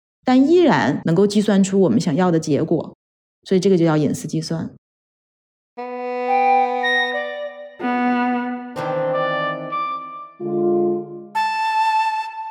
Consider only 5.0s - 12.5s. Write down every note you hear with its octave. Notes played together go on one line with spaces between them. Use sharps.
B3
G5
A#6
D5
B3
D#3 E3 C4 D4
D5
D6
D3 G#3 F4
A5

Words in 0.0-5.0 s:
但依然能够计算出我们想要的结果。所以这个就叫隐私计算，